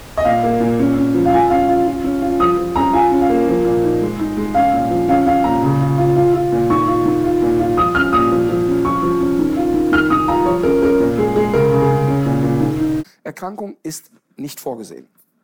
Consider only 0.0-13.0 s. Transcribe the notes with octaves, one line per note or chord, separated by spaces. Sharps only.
D#5
A#2 F5
A#3
A#2
C#4
C#4
F3
F5
F4 G#5
C#4 F5
F4
F4
C#4
F4
F3 D#6
F3
C#4 A#5
F4 G#5
C#4
F5
A#3
F3
A#2
D#4
G#3
D#4
G#3
C#4 F5
A#2
F3
C#4 F5
C#4 F5
A#2 A#5
C#3
F4
F4
F4
F4
A#2
D#3 C#6
F4
D#3
F4
A#2
F4
F3 D#6
C#4 F6
A#2 D#6
F3
F3
C#4
F3 C#6
F3
C#4
D#3
F4
D#3
D#3 F6
D#3 D#6
F4 A#5
F3 C#5
C#4 A#4
C#4 A#4
A#2
G#3 G#4
G#3 G#4
C#3 A#4
C#3
G#4
C#3
C#4
A#2
A#2
D#3
D#4